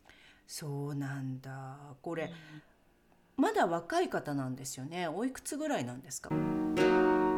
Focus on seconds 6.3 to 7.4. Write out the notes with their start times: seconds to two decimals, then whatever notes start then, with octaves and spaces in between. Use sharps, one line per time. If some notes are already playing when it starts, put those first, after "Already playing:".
Already playing: D#3 F#3 A#3
6.77 F#3 A#3 D#4 F#4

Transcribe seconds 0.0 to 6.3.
そうなんだ。これ、うん、まだ若い方なんですよね。おいくつぐらいなんですか？